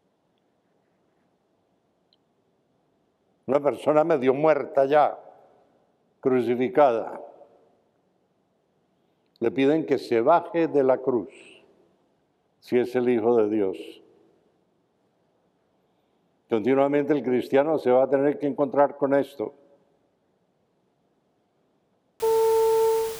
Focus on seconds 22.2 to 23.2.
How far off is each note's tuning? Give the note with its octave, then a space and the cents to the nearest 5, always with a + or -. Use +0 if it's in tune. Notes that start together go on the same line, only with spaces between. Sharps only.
A4 +30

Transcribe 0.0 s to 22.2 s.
Una persona medio muerta ya, crucificada. Le piden que se baje de la cruz, si es el Hijo de Dios. Continuamente el cristiano se va a tener que encontrar con esto.